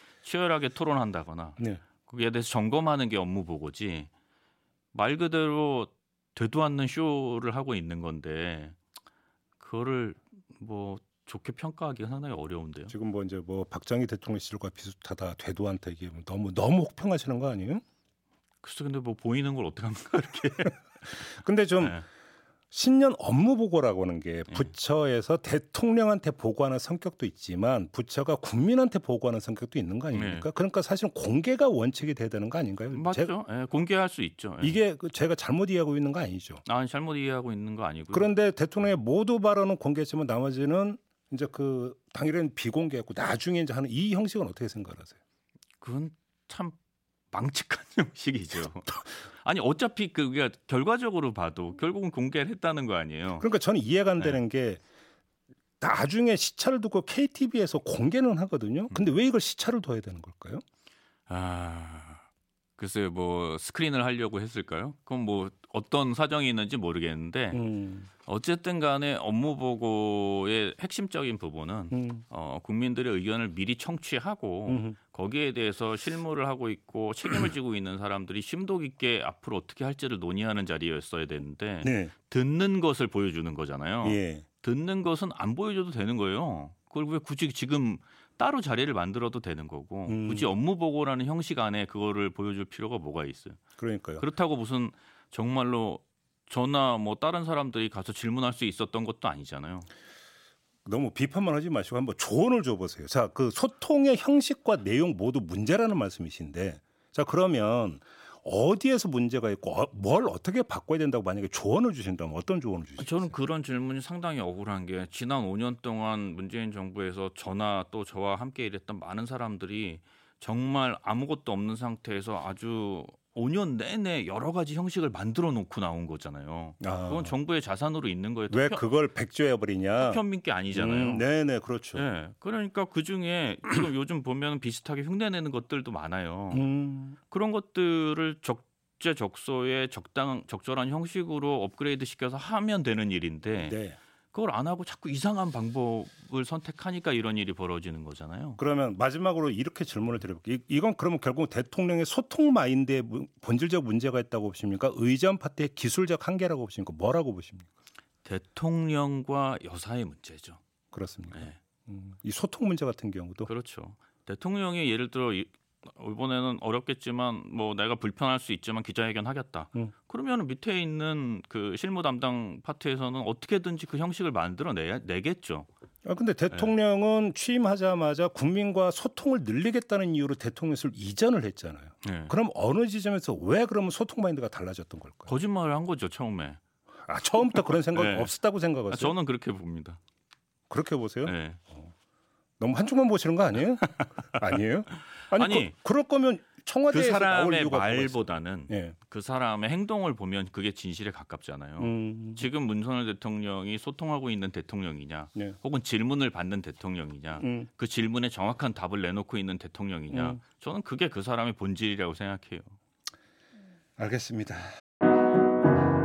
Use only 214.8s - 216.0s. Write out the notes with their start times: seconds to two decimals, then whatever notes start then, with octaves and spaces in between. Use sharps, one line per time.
215.01 G#2 F#3 B3
215.33 G#2 F#3 B3
215.63 F#1 E2 C#3 E3 B3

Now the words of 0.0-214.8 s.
치열하게 토론한다거나 네. 거기에 대해서 점검하는 게 업무 보고지 말 그대로 되도 않는 쇼를 하고 있는 건데 그거를 뭐 좋게 평가하기가 상당히 어려운데요. 지금 뭐 이제 뭐 박정희 대통령 시절과 비슷하다 되도 않다 이게 너무 너무 혹평하시는 거 아니에요? 글쎄 근데 뭐 보이는 걸 어떻게 합니까 이렇게. 근데 좀 네. 신년 업무 보고라고 하는 게 네. 부처에서 네. 대통령한테 보고하는 성격도 있지만 부처가 국민한테 보고하는 성격도 있는 거 아닙니까? 네. 그러니까 사실은 공개가 원칙이 돼야 되는 거 아닌가요? 맞죠. 네, 공개할 수 있죠. 네. 이게 그 제가 잘못 이해하고 있는 거 아니죠? 아, 잘못 이해하고 있는 거 아니고요. 그런데 대통령의 모두 발언은 공개했지만 나머지는 이제 그 당일에는 비공개했고 나중에 이제 하는 이 형식은 어떻게 생각하세요? 그건 참 망측한 형식이죠. 아니 어차피 그게 결과적으로 봐도 결국은 공개를 했다는 거 아니에요. 그러니까 저는 이해가 안 되는 게 나중에 시차를 두고 KTV에서 공개는 하거든요. 근데 왜 이걸 시차를 둬야 되는 걸까요? 아, 글쎄요, 뭐 스크린을 하려고 했을까요? 그럼 뭐 어떤 사정이 있는지 모르겠는데 음. 어쨌든 간에 업무 보고의 핵심적인 부분은 음. 어, 국민들의 의견을 미리 청취하고 음. 거기에 대해서 실무를 하고 있고 책임을 지고 있는 사람들이 심도 깊게 앞으로 어떻게 할지를 논의하는 자리였어야 되는데 네. 듣는 것을 보여주는 거잖아요. 예. 듣는 것은 안 보여줘도 되는 거예요. 그걸 왜 굳이 지금 따로 자리를 만들어도 되는 거고 음. 굳이 업무 보고라는 형식 안에 그거를 보여줄 필요가 뭐가 있어요. 그러니까요. 그렇다고 무슨 정말로 저나 뭐 다른 사람들이 가서 질문할 수 있었던 것도 아니잖아요. 너무 비판만 하지 마시고 한번 조언을 줘보세요. 자, 그 소통의 형식과 내용 모두 문제라는 말씀이신데, 자 그러면 어디에서 문제가 있고 어, 뭘 어떻게 바꿔야 된다고 만약에 조언을 주신다면 어떤 조언을 주시겠어요? 저는 그런 질문이 상당히 억울한 게 지난 5년 동안 문재인 정부에서 저나 또 저와 함께 일했던 많은 사람들이 정말 아무것도 없는 상태에서 아주 5년 내내 여러 가지 형식을 만들어 놓고 나온 거잖아요. 아. 그건 정부의 자산으로 있는 거예요. 왜 편- 그걸 백조해 버리냐? 편민 게 아니잖아요. 음, 네네 그렇죠. 예. 그러니까 그 중에 지금 요즘 보면 비슷하게 흉내내는 것들도 많아요. 음, 그런 것들을 적재적소에 적당 적절한 형식으로 업그레이드 시켜서 하면 되는 일인데 네. 그걸 안 하고 자꾸 이상한 방법을 선택하니까 이런 일이 벌어지는 거잖아요. 그러면 마지막으로 이렇게 질문을 드려볼게요. 이- 이건 그러면 결국 대통령의 소통 마인드에 문- 본질적 문제가 있다고 보십니까? 의전 파트의 기술적 한계라고 보십니까? 뭐라고 보십니까? 대통령과 여사의 문제죠. 그렇습니까? 네. 음, 이 소통 문제 같은 경우도 그렇죠. 대통령이 예를 들어 이- 이번에는 어렵겠지만 뭐 내가 불편할 수 있지만 기자회견 하겠다. 음. 그러면 밑에 있는 그 실무 담당 파트에서는 어떻게든지 그 형식을 만들어 내, 내겠죠. 아, 근데 대통령은 취임하자마자 국민과 소통을 늘리겠다는 이유로 대통령실 이전을 했잖아요. 네. 그럼 어느 지점에서 왜 그러면 소통 마인드가 달라졌던 걸까요? 거짓말을 한 거죠 처음에. 아, 처음부터 그런 생각이 네. 없었다고 아, 생각하세요? 저는 그렇게 봅니다. 그렇게 보세요? 네. 너무 한쪽만 보시는 거 아니에요? 아니에요? 아니, 아니, 그, 럴 거면 그 청와대에서 나올 사람의? 말보다는 예. 그 사람의 행동을 보면 그게 진실에 가깝잖아요. 음, 지금 문선열 대통령이 소통하고 있는 대통령이냐, 네. 혹은 질문을 받는 대통령이냐, 음. 그 질문에 정확한 답을 내놓고 있는 대통령이냐, 음. 저는 그게 그 사람의 본질이라고 생각해요. 알겠습니다.